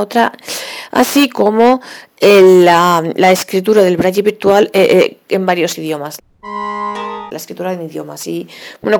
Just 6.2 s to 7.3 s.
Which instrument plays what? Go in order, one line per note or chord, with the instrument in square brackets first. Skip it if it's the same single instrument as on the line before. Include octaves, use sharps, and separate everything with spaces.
[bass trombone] G#3 [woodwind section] B5 C6
[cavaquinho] A#4 A5 D#6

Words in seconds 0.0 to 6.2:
a otra, así como la, escritura del braille virtual eh, eh, en varios idiomas,